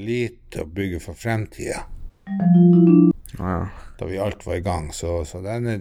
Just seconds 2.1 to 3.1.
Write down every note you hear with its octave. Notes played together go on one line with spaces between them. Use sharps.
G3
F3
F4
E4
D4